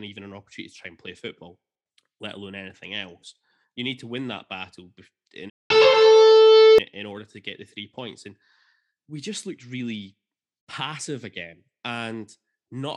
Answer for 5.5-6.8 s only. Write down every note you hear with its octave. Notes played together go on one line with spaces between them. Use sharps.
A4
C5
A4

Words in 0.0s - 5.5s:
an, even an opportunity to try and play football, let alone anything else. You need to win that battle in,